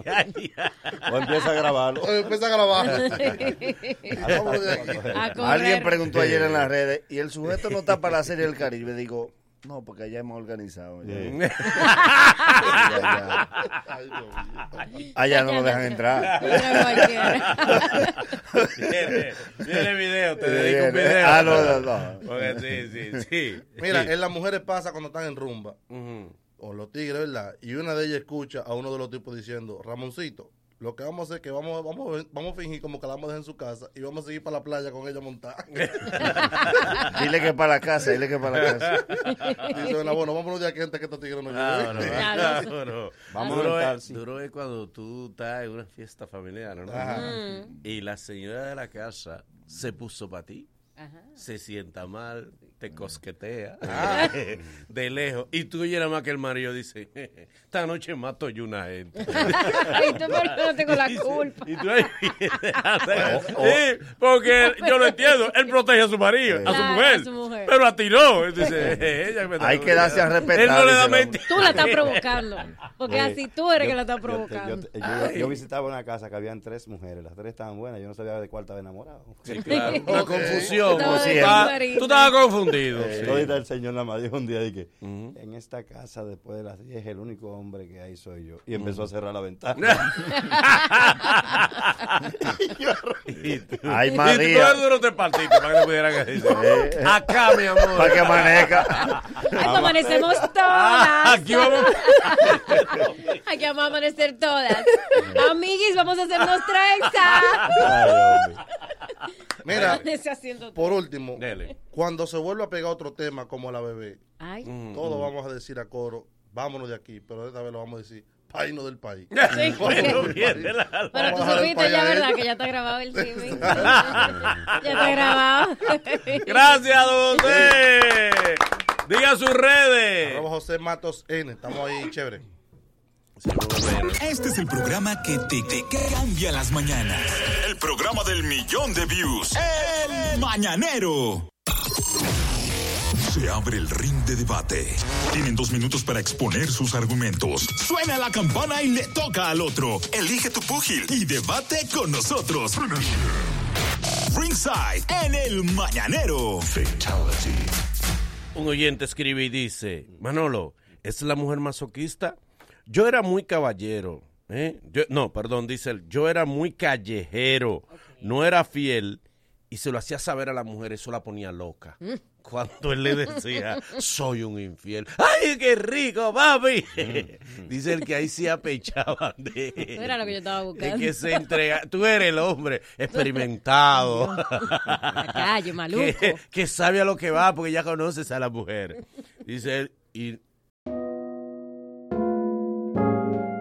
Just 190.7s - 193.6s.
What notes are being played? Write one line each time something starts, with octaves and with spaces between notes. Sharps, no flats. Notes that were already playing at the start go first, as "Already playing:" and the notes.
B3 F4 D#5
G#3 A3 F4 B4
A2 G3 C#4 G#4 F5
F5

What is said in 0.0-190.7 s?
O empieza a grabarlo. O empieza a grabar. Vámonos de aquí. A correr. Alguien preguntó ayer en las redes, ¿y el sujeto no está para la serie del Caribe? Digo, no, porque allá hemos organizado. Allá, no nos dejan entrar. Viene, viene video, te dedico un video. Ah, no, no, no. Porque sí, sí, sí. Mira, en las mujeres pasa cuando están en rumba. O los tigres, ¿verdad? Y una de ellas escucha a uno de los tipos diciendo, Ramoncito, lo que vamos a hacer es que vamos, vamos, a- vamos a fingir como que la vamos a dejar en su casa y vamos a seguir para la playa con ella montada. Dile que para la casa, dile que para la casa. Dice, bueno, bueno, vámonos de aquí antes que estos tigres nos lleven. no, Claro. no, no. Vamos duro, a es, montar, sí. duro es cuando tú estás en una fiesta familiar, ¿no? Ajá. Y la señora de la casa se puso para ti. Ajá. Se sienta mal, te cosquetea Ah. de lejos. Y tú llenas más que el marido dice: Esta noche mato yo una gente. Y tú, no tengo la culpa. Y tú ahí, sí, porque yo lo entiendo, él protege a su marido, a su Claro, mujer, a su mujer. pero la tiró. Dice, ella me Hay que darse a respetar, Él no le da mentira. Tú la estás provocando. Porque Sí. así tú eres Yo- que la estás yo te- provocando. Yo, te- yo- yo visitaba una casa que habían tres mujeres, las tres estaban buenas, yo no sabía de cuál estaba enamorado. Sí, claro, una confusión. Tú estabas- tú estabas confundido. Eh, sí. Ahorita el señor nada más dijo un día de que en esta casa después de las 10 el único hombre que hay soy yo. Y empezó a cerrar la ventana. Y tú- Ay, Y tú María. eres duro te partiste para que le pudieran decir. Acá, mi amor. Para que amanezca. Ay, amanecemos Ah, todas. aquí vamos. Aquí vamos a amanecer todas. Amiguis, vamos a hacernos trenza. Ay, hombre. Mira, por último, Dele. Cuando se vuelve a pegar otro tema como la bebé, Ay. todos vamos a decir a coro, vámonos de aquí, pero esta vez lo vamos a decir, paino del país. Sí, Bueno, la- Pero tú supiste ya, ¿verdad? Que ya está grabado el cine. ya está grabado. Gracias, don José. Diga sus redes. Arroba José Matos N, estamos ahí, chévere. Este es el programa que te, te cambia las mañanas. El programa del millón de views. El Mañanero. Se abre el ring de debate. Tienen dos minutos para exponer sus argumentos. Suena la campana y le toca al otro. Elige tu púgil y debate con nosotros. Ringside en el Mañanero. Un oyente escribe y dice, Manolo, ¿es la mujer masoquista? Yo era muy caballero. ¿eh? Yo- no, perdón, dice él, yo era muy callejero, no era fiel y se lo hacía saber a la mujer, eso la ponía loca. Cuando él le decía, soy un infiel. ¡Ay, qué rico, papi! dice él que ahí sí apechaban de, era lo que yo estaba de buscando. que se entrega. Tú eres el hombre experimentado. La calle, maluco. que, que sabe a lo que va porque ya conoces a la mujer. Dice él, y